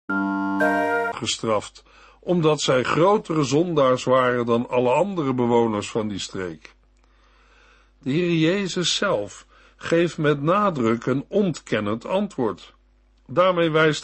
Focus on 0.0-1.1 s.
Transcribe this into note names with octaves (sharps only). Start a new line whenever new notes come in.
G2 F6
A#4 D#5 F5 G6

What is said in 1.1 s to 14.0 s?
gestraft, omdat zij grotere zondaars waren dan alle andere bewoners van die streek. De Heer Jezus zelf geeft met nadruk een ontkennend antwoord. Daarmee wijst